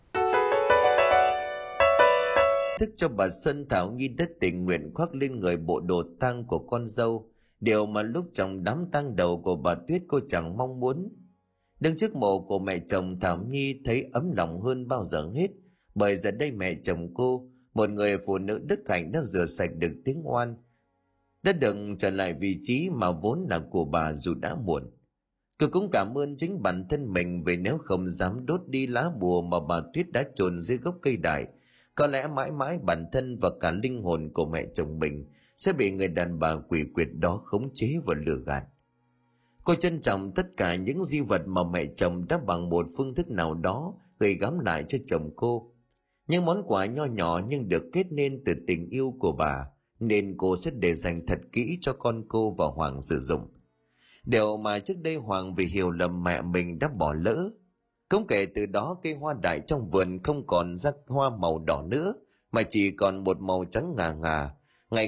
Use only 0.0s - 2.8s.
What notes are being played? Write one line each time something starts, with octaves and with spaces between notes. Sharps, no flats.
F#4 A4
G#4 B4
A4 C#5
B4 D5
D5 F#5
C#5 E5
D5 F#5
C#5 E5
B4 D5
C#5 E5